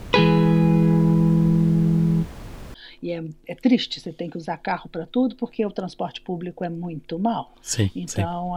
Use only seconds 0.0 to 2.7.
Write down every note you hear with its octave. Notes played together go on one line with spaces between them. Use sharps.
E3 G#3 G#4 B4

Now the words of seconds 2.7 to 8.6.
E é, é triste, você tem que usar carro para tudo, porque o transporte público é muito mal. Sim, então sim.